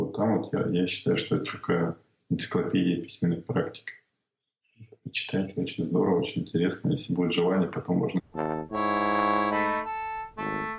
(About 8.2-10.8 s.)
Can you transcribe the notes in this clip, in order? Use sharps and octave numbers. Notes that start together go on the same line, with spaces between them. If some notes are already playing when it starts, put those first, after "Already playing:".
D#2 A4
G#2 E4 C#5
A3 D#4 B5
A4
G#1 A3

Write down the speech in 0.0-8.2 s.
вот там вот я, я считаю, что это такая энциклопедия письменных практик. Почитайте, очень здорово, очень интересно. Если будет желание, потом можно